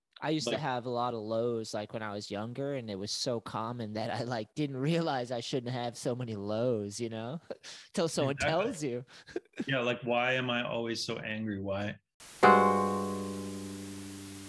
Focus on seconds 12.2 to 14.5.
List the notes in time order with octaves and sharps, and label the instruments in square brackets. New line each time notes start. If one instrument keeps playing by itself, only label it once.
[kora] G2 G#3 F#4 C5